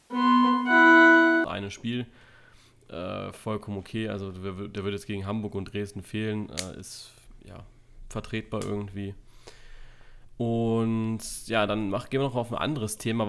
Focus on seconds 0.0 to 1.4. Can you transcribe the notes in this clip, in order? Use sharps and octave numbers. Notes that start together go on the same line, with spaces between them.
B3 C6
E4 F#5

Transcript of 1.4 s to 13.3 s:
eine Spiel. Äh, vollkommen okay. Also der, der wird jetzt gegen Hamburg und Dresden fehlen. Äh, ist ja vertretbar irgendwie. Und ja, dann mach, gehen wir noch auf ein anderes Thema,